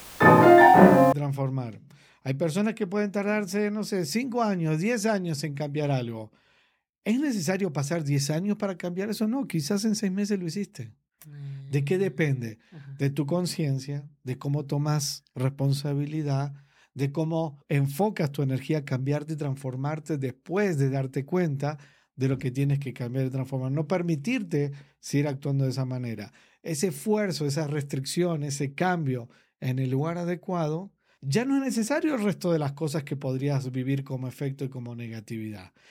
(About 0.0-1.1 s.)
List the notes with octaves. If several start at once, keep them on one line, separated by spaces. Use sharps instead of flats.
A1 B2 D#3 A4 D#6 A6
D#4 F4 F5
F#5 G5 A#5 A6
B1 F2 D3 F#3 G3
C#3 C4